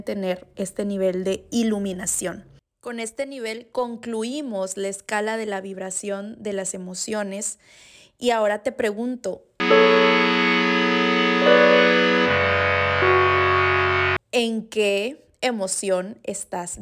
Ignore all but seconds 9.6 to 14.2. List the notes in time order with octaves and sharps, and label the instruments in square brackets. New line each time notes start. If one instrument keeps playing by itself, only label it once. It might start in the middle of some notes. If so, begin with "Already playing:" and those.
Already playing: [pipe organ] F#3 B3 E4 G#4
[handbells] A4 C#5
C#5
B4 D5
[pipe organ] F#2 C#3 G#3
[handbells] F#4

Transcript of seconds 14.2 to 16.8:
¿en qué emoción estás